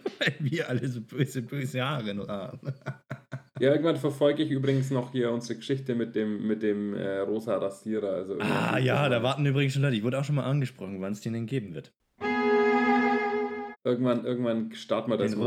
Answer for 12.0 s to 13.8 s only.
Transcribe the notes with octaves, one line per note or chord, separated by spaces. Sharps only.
A#3 B3 G#4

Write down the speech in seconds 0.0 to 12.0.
weil wir alle so böse, böse Haare haben. Ja, irgendwann verfolge ich übrigens noch hier unsere Geschichte mit dem, mit dem äh, rosa Rasierer. Also Ah ja, da warten übrigens schon Leute. Ich wurde auch schon mal angesprochen, wann es den denn geben wird.